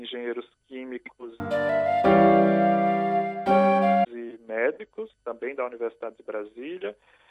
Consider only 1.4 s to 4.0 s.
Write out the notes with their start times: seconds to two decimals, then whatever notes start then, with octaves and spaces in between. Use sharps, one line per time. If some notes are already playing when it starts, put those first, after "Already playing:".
Already playing: G2 D3 A#3
1.51 D5
1.69 E5
1.86 F5
2.04 E3 G3 C#4 G4 D5 F5
3.46 G3 C#4 G4 C#5 G5
3.82 F5